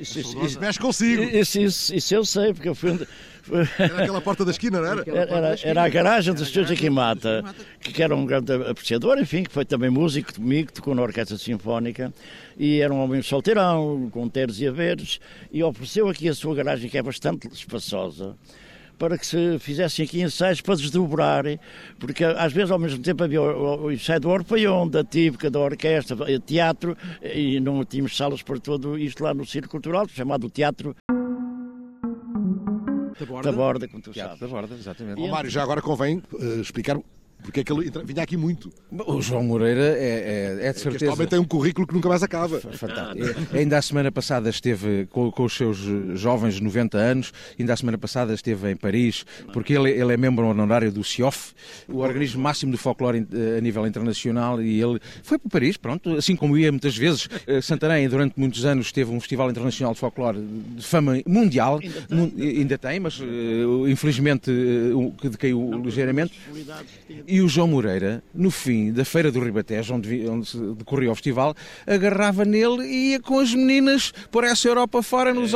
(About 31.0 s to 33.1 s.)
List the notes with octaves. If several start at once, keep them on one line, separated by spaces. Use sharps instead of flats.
B3
A#3
G#3
F#3
G#3
G#3
C#4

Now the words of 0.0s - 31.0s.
isso, isso, isso mexe consigo. Isso, isso, isso eu sei, porque eu fui. Era aquela porta da esquina, não era? Era, era, era a garagem do Sr. Joaquim Mata, que era um grande apreciador, enfim, que foi também músico comigo, tocou na Orquestra Sinfónica, e era um homem solteirão, com teres e haveres, e ofereceu aqui a sua garagem, que é bastante espaçosa, para que se fizessem aqui ensaios para desdobrar, porque às vezes ao mesmo tempo havia o, o ensaio do Orpeion, da típica, da orquestra, teatro, e não tínhamos salas para todo isto lá no Circo Cultural, chamado Teatro